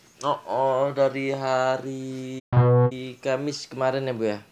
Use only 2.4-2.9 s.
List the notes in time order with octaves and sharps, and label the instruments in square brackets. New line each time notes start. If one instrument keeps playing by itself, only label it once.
[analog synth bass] B2